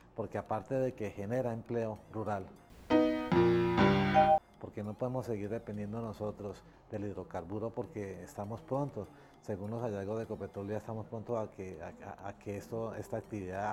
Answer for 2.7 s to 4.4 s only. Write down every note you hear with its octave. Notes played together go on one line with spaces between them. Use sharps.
B3 D#4
F2 A#2
C#2 G2 G3
D#5 G5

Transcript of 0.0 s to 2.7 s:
porque aparte de que genera empleo rural,